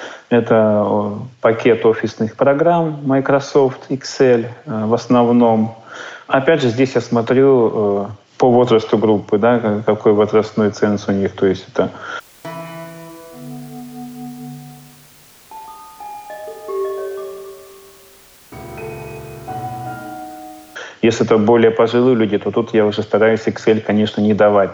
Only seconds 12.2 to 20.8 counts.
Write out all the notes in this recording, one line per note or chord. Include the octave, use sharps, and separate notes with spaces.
E3
D3 B3
A5
D#6
G#5
D#5
A4
G4
D#5
C#5
D6
D#1 C#2 C#7
A4 D#7
B1 A2 F#5
D#4 F6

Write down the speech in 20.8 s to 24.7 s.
если это более пожилые люди, то тут я уже стараюсь Excel, конечно, не давать.